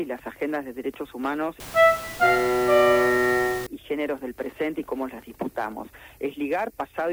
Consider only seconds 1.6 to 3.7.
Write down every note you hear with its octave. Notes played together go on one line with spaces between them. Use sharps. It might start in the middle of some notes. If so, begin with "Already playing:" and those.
E5
B2 B3 F5
D5